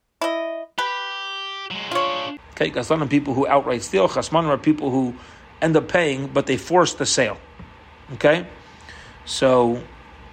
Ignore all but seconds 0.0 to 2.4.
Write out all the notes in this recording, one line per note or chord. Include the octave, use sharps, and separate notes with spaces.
E4 D#5
G4 B4
F#3 G#3
D4 F4 G#4 C#5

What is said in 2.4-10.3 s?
Okay, Gazlonim people who outright steal, Chasmonim are people who end up paying, but they force the sale. Okay? So,